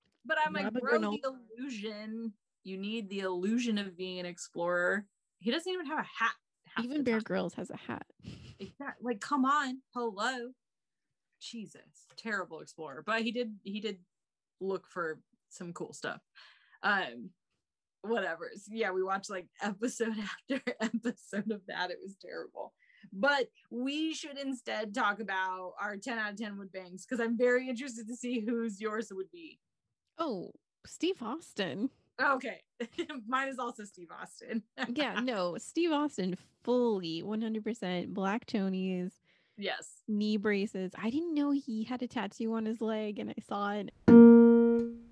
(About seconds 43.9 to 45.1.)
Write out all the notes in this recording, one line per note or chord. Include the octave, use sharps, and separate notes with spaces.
A#3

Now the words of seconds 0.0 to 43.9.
but I'm like, bro, the illusion. You need the illusion of being an explorer. He doesn't even have a hat. even Bear. Grylls has a hat. Exact- like come on hello jesus terrible explorer but he did he did look for some cool stuff um whatever So, yeah we watched like episode after episode of that it was terrible but we should instead talk about our 10 out of 10 wood bangs because i'm very interested to see whose yours would be Oh, Steve Austin. okay mine is also steve austin Yeah, no, Steve Austin fully 100% black Tony's. yes knee braces. I didn't know he had a tattoo on his leg and I saw it and